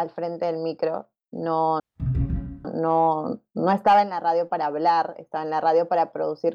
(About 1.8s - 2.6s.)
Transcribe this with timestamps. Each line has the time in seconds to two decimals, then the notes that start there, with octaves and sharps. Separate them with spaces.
2.00 C3
2.15 C#3
2.30 C#3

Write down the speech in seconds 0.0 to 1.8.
al frente del micro no,